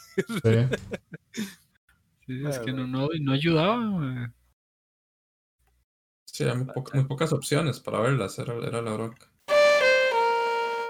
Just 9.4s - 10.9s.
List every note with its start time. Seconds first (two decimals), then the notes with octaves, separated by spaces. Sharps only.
9.51 D5
9.83 C5
10.15 A#4